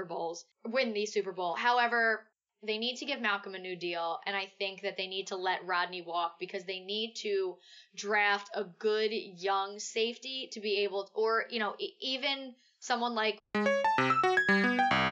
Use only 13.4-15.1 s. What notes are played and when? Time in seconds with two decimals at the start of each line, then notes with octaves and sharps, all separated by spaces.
13.55 G#3
13.66 C#5
13.84 A5
13.98 C3
14.10 E6
14.23 F#4
14.37 G#6
14.49 G3
14.64 B3
14.79 G5
14.91 C2